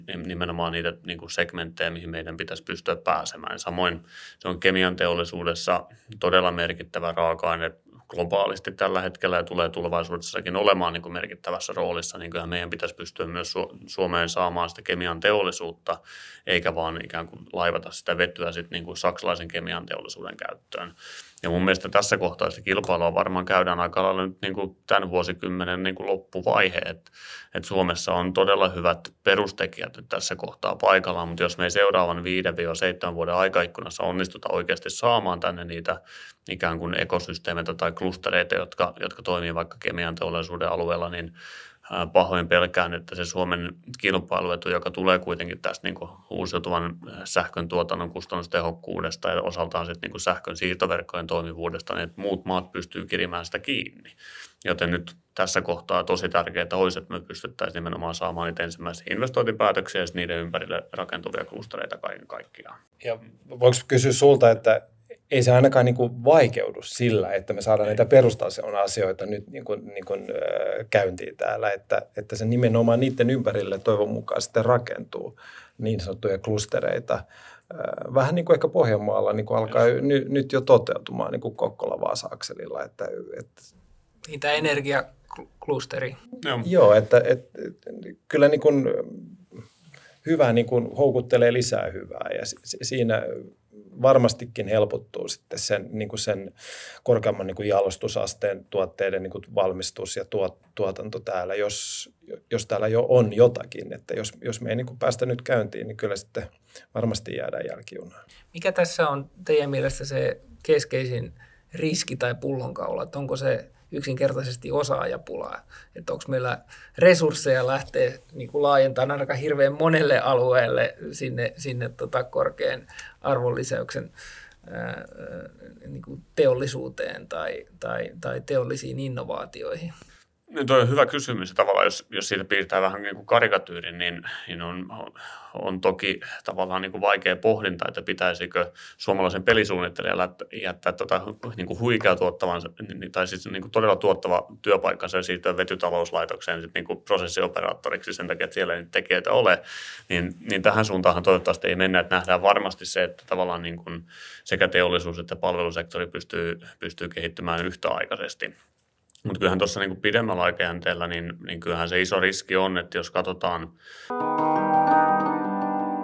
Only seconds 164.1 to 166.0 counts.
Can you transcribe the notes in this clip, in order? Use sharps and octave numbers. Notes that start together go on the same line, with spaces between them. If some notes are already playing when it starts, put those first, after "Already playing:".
Already playing: B3 G#4 B4
D#3
D#3
G3 G4
D#3
D#3 D4 D#4
G3
D#4
B3 D4
G3
D#3 D4
D#3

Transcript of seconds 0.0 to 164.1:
nimenomaan niitä niin kuin segmenttejä, mihin meidän pitäisi pystyä pääsemään. Samoin se on kemian teollisuudessa todella merkittävä raaka-aine globaalisti tällä hetkellä ja tulee tulevaisuudessakin olemaan niin kuin merkittävässä roolissa, niin kyllähän meidän pitäisi pystyä myös Suomeen saamaan sitä kemian teollisuutta, eikä vaan ikään kuin laivata sitä vetyä sitten niin kuin saksalaisen kemian teollisuuden käyttöön. Ja mun mielestä tässä kohtaa sitä kilpailua varmaan käydään aika lailla nyt niin kuin tämän vuosikymmenen niin kuin loppuvaihe, että, että Suomessa on todella hyvät perustekijät nyt tässä kohtaa paikallaan, mutta jos me ei seuraavan 5-7 vuoden aikaikkunassa onnistuta oikeasti saamaan tänne niitä ikään kuin ekosysteemeitä tai klustereita, jotka, jotka toimii vaikka kemian teollisuuden alueella, niin pahoin pelkään, että se Suomen kilpailuetu, joka tulee kuitenkin tästä niin kuin uusiutuvan sähkön tuotannon kustannustehokkuudesta ja osaltaan sitten niin kuin sähkön siirtoverkkojen toimivuudesta, niin että muut maat pystyy kirimään sitä kiinni. Joten nyt tässä kohtaa tosi tärkeää olisi, että me pystyttäisiin nimenomaan saamaan niitä ensimmäisiä investointipäätöksiä ja niiden ympärille rakentuvia klustereita kaiken kaikkiaan. Ja voiko kysyä sulta, että ei se ainakaan niin kuin vaikeudu sillä, että me saadaan näitä perustason asioita nyt niin kuin, niin kuin, äh, käyntiin täällä, että, että se nimenomaan niiden ympärille toivon mukaan sitten rakentuu niin sanottuja klustereita. Äh, vähän niin kuin ehkä Pohjanmaalla niin kuin alkaa ny, nyt jo toteutumaan niin kuin Kokkola-Vaasa-akselilla. Että, että... Niin tämä energia klusteri. Joo, Joo että, että, että kyllä niin kuin hyvä niin kuin houkuttelee lisää hyvää ja siinä varmastikin helpottuu sitten sen, niin kuin sen korkeamman niin kuin jalostusasteen tuotteiden niin kuin valmistus ja tuot, tuotanto täällä, jos, jos täällä jo on jotakin. Että jos, jos me ei niin kuin päästä nyt käyntiin, niin kyllä sitten varmasti jäädään jälkijunaan. Mikä tässä on teidän mielestä se keskeisin riski tai pullonkaula? Että onko se yksinkertaisesti osaajapulaa. Että onko meillä resursseja lähteä niin kuin laajentamaan ainakaan hirveän monelle alueelle sinne, sinne tota korkean arvonlisäyksen niin teollisuuteen tai, tai, tai teollisiin innovaatioihin. Niin toi on hyvä kysymys. Tavallaan jos, jos siitä piirtää vähän niin kuin karikatyyrin, niin, niin on, on toki tavallaan niin kuin vaikea pohdinta, että pitäisikö suomalaisen pelisuunnittelijan jättää tota, niin kuin huikea tuottavan, tai siis niin kuin todella tuottava työpaikkansa ja siirtyä vetytalouslaitokseen sit niin kuin prosessioperaattoriksi sen takia, että siellä ei tekijöitä ole, niin, niin tähän suuntaan toivottavasti ei mennä, että nähdään varmasti se, että tavallaan niin kuin sekä teollisuus että palvelusektori pystyy, pystyy kehittymään yhtäaikaisesti. Mutta kyllähän tuossa niin pidemmällä aikajänteellä, niin, niin kyllähän se iso riski on, että jos katsotaan